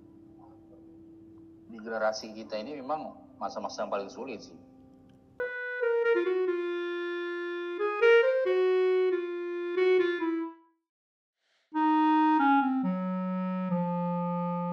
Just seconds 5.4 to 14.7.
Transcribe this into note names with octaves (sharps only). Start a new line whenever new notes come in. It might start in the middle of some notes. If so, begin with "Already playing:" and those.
Already playing: B4
A#4
A#4
F4
F#4
F4
G#4
A#4
C5
F#4
F4
F#4
F4
E4
D#4
C#4
C4
F#3
F3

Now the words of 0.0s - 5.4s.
di generasi kita ini memang masa-masa yang paling sulit sih.